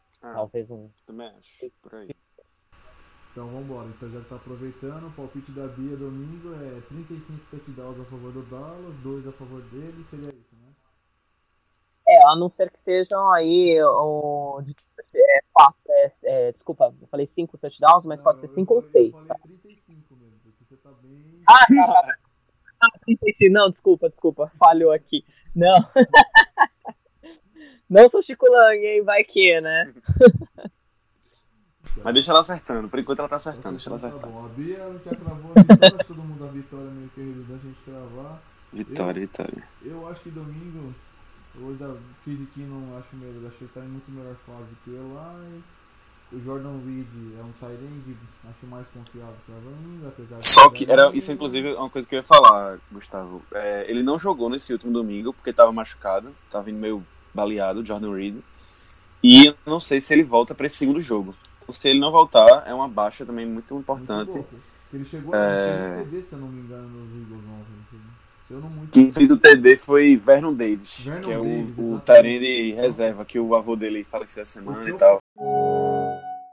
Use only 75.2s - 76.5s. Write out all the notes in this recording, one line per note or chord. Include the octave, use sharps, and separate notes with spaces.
F#2 C#3 G#3 F#5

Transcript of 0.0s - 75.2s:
ah, talvez um. Também acho, por aí. Então vamos embora. Então já está aproveitando. O palpite da Bia domingo é 35 touchdowns a favor do Dallas, 2 a favor dele. Seria isso, né? É, a não ser que sejam aí o. É, quatro, é, é, desculpa, eu falei 5 touchdowns, mas não, pode ser 5 ou 6. Eu falei 35 mesmo, porque você tá bem. Ah, tá, tá. Ah, 35, não, desculpa, desculpa, falhou aqui. Não. não sou Chico Lang, hein? Vai que, né? Mas deixa ela acertando, por enquanto ela tá acertando, deixa ela tá acertar. bom. A Bia já cravou a vitória, todo mundo a vitória meio que redundante a gente cravar. Vitória, eu, vitória. Eu acho que domingo, hoje da Kiziki não acho melhor, acho que ele tá em muito melhor fase que eu lá. O Jordan Reed é um Tyrande, acho mais confiável pra mim, apesar Só que era isso, inclusive, uma coisa que eu ia falar, Gustavo. É, ele não jogou nesse último domingo porque tava machucado, tava vindo meio baleado, Jordan Reed. E eu não sei se ele volta para esse segundo jogo se ele não voltar, é uma baixa também muito importante. Muito ele chegou é... a TD, se eu não me engano, nos Eagles muito... Quem fez o TD foi Vernon Davis, Vernon que é Davis, o, o Tarene reserva, que o avô dele faleceu essa semana e tal.